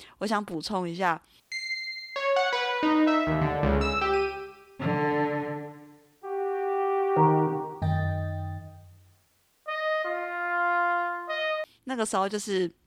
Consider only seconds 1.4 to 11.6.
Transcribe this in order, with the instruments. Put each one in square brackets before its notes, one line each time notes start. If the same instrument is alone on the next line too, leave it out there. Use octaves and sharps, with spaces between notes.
[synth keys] C7
C#5
F#5
B4
D#4
E5
D#2
D3
C#2
E6
G4
D#7
[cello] D3
[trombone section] F#4 G4
[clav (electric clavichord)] D#3
[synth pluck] F#2 D#3 D#5 G5 A6
[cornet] D#5
F4
D#5